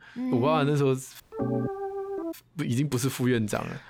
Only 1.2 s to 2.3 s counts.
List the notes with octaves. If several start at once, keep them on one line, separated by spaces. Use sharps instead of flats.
A4
B2 A3 C#4 G4
E4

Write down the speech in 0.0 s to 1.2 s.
嗯、我爸爸那时候。